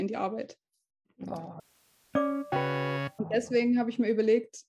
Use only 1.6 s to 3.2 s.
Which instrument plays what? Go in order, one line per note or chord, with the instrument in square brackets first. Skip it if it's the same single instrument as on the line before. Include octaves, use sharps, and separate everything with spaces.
[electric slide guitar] C#4 [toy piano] D5 D6
[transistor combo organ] C#3 [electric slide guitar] F#4 B4 [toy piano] G5